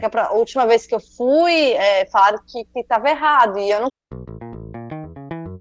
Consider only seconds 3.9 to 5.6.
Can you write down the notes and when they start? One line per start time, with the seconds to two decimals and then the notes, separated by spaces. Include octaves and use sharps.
4.12 B1
4.27 A1
4.41 A#2
4.53 A1
4.74 A#2
4.91 D#3
5.04 E2
5.16 C#3
5.31 E3
5.46 F#2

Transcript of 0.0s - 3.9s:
porque a última vez que eu fui, é, falaram que estava errado, e eu não